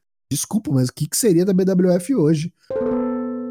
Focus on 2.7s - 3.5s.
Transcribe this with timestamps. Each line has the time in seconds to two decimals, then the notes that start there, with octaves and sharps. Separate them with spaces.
2.71 C5
2.76 A4
2.81 B3
2.86 A4
2.91 B3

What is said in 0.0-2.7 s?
desculpa, mas o que, que seria da BWF hoje?